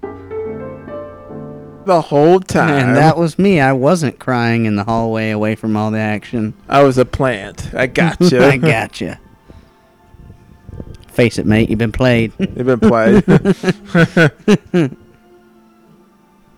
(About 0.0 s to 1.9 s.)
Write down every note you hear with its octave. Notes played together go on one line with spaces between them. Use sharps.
F#2 G4
A4
D3 A3 C4
C5
F#2 D5
D3 A3 C4